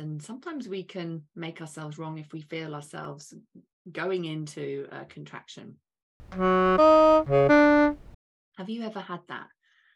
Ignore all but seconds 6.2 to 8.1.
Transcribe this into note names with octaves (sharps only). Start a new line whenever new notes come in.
F#3
D#4
C#3
D4